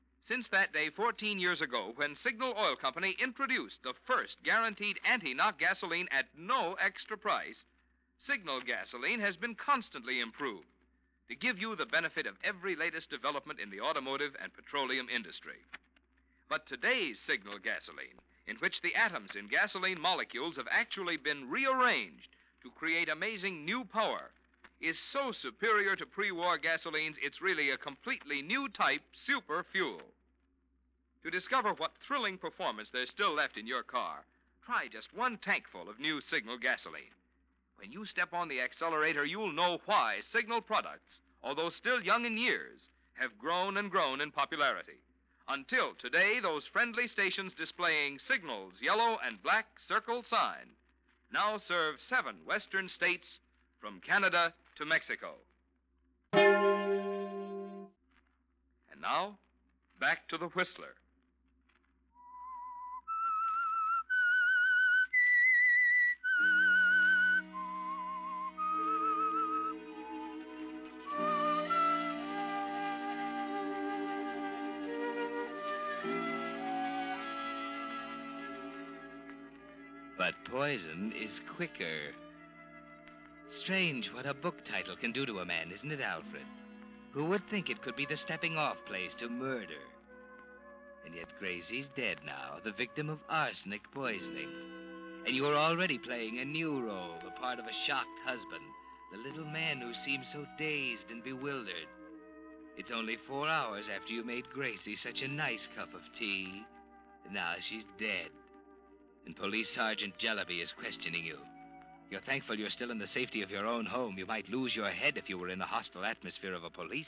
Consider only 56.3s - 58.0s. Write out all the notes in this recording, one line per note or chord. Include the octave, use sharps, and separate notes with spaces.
G3 F4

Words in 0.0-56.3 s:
Since that day 14 years ago, when Signal Oil Company introduced the first guaranteed anti knock gasoline at no extra price, Signal gasoline has been constantly improved to give you the benefit of every latest development in the automotive and petroleum industry. But today's Signal gasoline, in which the atoms in gasoline molecules have actually been rearranged to create amazing new power, is so superior to pre war gasolines, it's really a completely new type super fuel. To discover what thrilling performance there's still left in your car, try just one tankful of new Signal gasoline. When you step on the accelerator, you'll know why Signal products, although still young in years, have grown and grown in popularity. Until today, those friendly stations displaying Signal's yellow and black circle sign now serve seven western states from Canada to Mexico.